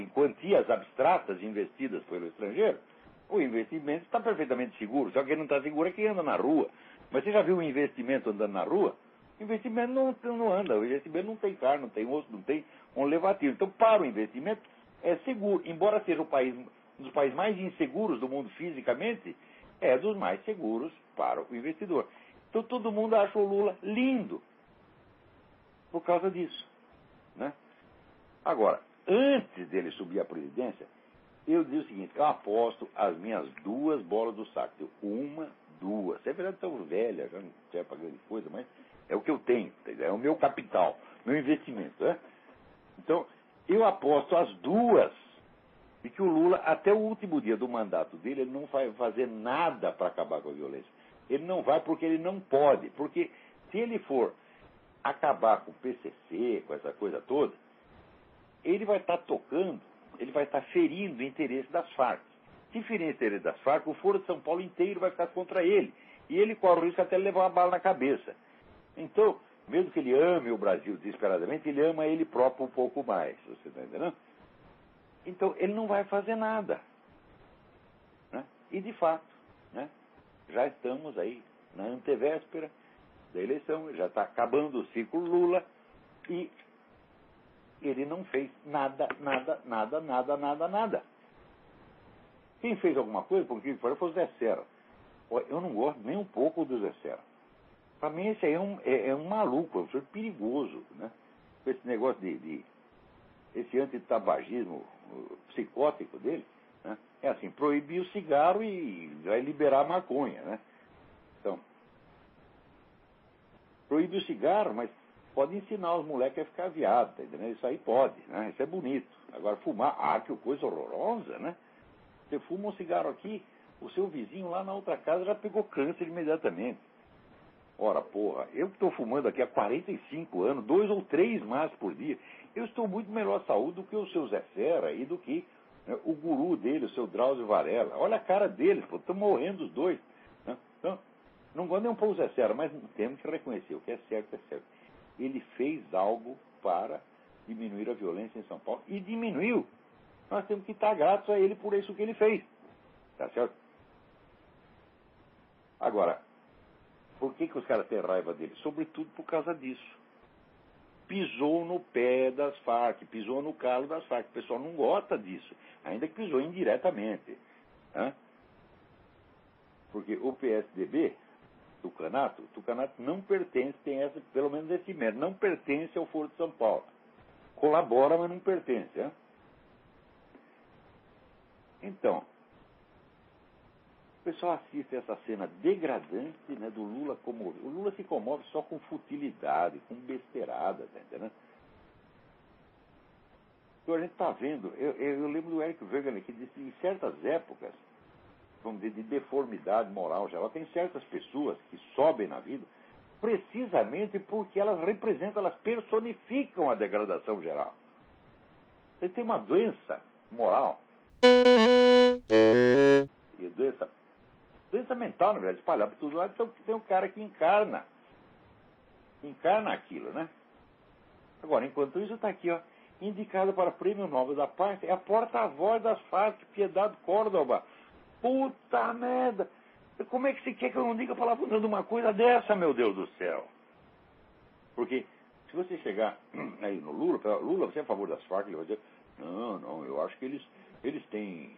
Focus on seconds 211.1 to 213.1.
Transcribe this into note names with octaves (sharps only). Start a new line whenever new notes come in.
B3
B3
A3
B3
A2
B2
C#3